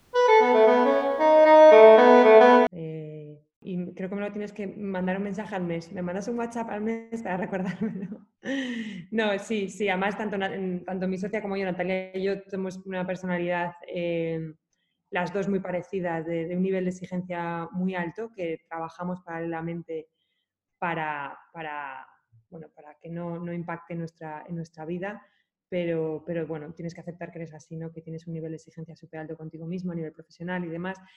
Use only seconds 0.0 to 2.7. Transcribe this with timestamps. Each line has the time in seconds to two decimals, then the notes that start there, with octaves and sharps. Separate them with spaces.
0.15 B4
0.28 A4
0.41 B3
0.54 A3
0.67 B3
0.85 C#4
1.20 D#4
1.45 D#4
1.72 A3
1.98 B3
2.24 A3
2.41 B3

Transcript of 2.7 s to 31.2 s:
Eh, y creo que me lo tienes que mandar un mensaje al mes. Me mandas un WhatsApp al mes para recordármelo. No, sí, sí. Además, tanto, tanto mi socia como yo, Natalia y yo, somos una personalidad, eh, las dos muy parecidas, de, un nivel de exigencia muy alto, que trabajamos paralelamente para, para, bueno, para que no, no impacte nuestra, en nuestra vida. Pero, pero, bueno, tienes que aceptar que eres así, ¿no? que tienes un nivel de exigencia súper alto contigo mismo a nivel profesional y demás.